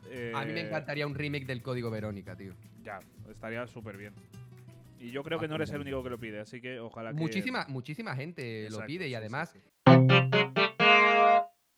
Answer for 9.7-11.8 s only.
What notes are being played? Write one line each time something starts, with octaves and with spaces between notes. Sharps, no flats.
C3 E3 F#3
F3 G3
F#3 G#3
G3 A3
G#3 A#3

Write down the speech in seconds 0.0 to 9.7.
eh, A mí me encantaría un remake del código Verónica, tío. Ya, estaría súper bien. Y yo creo que no eres el único que lo pide, así que ojalá que. Muchísima, muchísima gente Exacto, lo pide y sí, sí, además, sí.